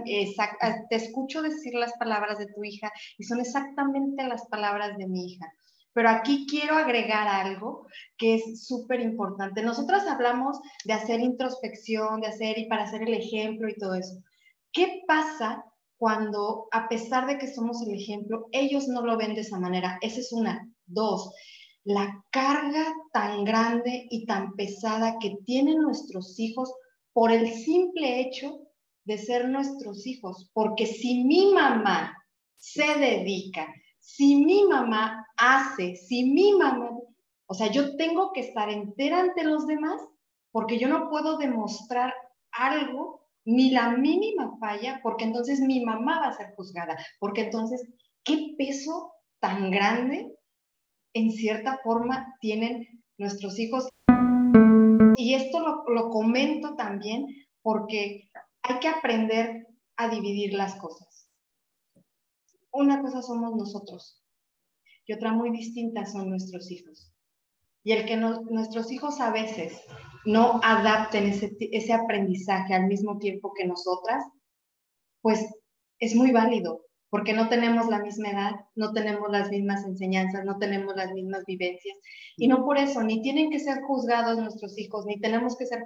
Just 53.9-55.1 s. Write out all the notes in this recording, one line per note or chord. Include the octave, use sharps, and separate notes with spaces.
B3
A3
A3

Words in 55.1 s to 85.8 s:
Y esto lo, lo comento también porque hay que aprender a dividir las cosas. Una cosa somos nosotros y otra muy distinta son nuestros hijos. Y el que nuestros hijos a veces no adapten ese, ese aprendizaje al mismo tiempo que nosotras, pues es muy válido, porque no tenemos la misma edad, no tenemos las mismas enseñanzas, no tenemos las mismas vivencias. Y no por eso, ni tienen que ser juzgados nuestros hijos, ni tenemos que ser